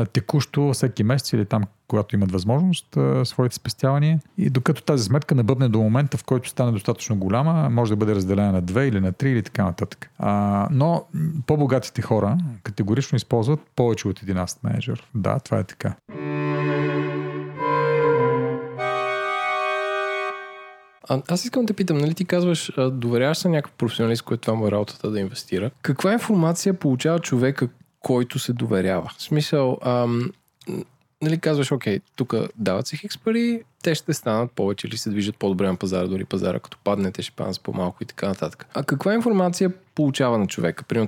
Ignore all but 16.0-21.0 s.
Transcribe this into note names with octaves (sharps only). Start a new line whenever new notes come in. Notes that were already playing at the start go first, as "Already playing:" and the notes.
D3 F#4
D3 A#4 C5 B5 C6
C3
G4 D#5 F#5 C#6